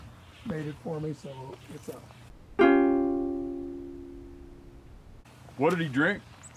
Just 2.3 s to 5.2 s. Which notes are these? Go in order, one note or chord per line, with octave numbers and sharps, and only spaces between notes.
C#4 F4 G4